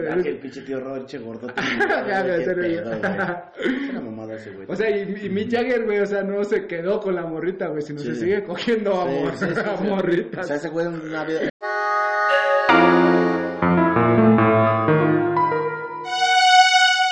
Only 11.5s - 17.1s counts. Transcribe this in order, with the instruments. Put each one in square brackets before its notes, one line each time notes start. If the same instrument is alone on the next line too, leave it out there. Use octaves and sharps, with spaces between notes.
[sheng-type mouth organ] F#4 G#4 D#5
[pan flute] C#5
[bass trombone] F2 [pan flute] E4 [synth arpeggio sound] F5 A#5 D6
[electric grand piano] F2
E4
A#2
A3
A2
D#6
D#3
F4
B5
A#4
[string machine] F#5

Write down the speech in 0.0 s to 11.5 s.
que el pinche tío Robert, che gordo. Ya, güey, en serio. Es una mamada ese, güey. O sea, y, y Mick Jagger, güey, o sea, no se quedó con la morrita, güey, sino Sí. se sigue cogiendo a, Sí, mor- sí, sí, a sí. morritas. O sea, ese güey una vida...